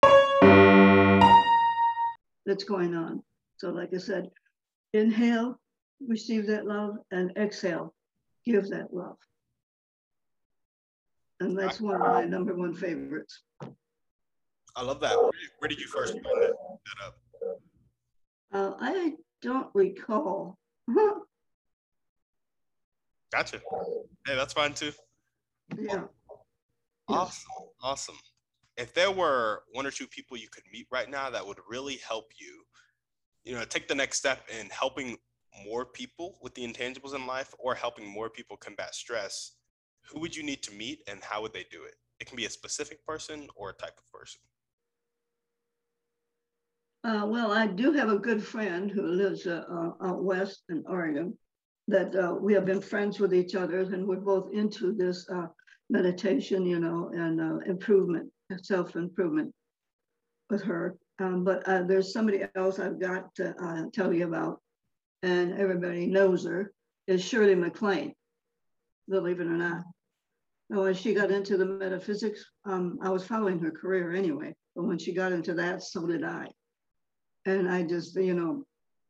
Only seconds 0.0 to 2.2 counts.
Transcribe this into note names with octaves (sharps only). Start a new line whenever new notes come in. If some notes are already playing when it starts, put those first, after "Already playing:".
C#5
G2
A#5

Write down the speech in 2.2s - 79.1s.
that's going on. So, like I said, inhale, receive that love, and exhale, give that love. And that's one of my number one favorites. I love that. Where, where did you first pick that, that up? Uh, I don't recall. gotcha. Hey, that's fine too. Yeah. Awesome. Awesome if there were one or two people you could meet right now that would really help you, you know, take the next step in helping more people with the intangibles in life or helping more people combat stress, who would you need to meet and how would they do it? It can be a specific person or a type of person. Uh, well, I do have a good friend who lives uh, uh, out west in Oregon that uh, we have been friends with each other and we're both into this uh, meditation, you know, and uh, improvement self improvement with her. Um, but uh, there's somebody else I've got to uh, tell you about, and everybody knows her, is Shirley MacLaine, believe it or not. Now, when she got into the metaphysics, um, I was following her career anyway, but when she got into that, so did I. And I just, you